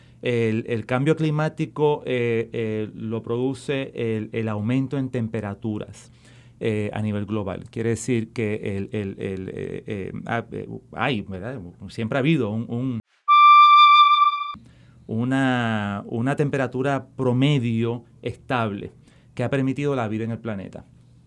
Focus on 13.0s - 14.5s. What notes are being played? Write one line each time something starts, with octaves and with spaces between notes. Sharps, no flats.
D6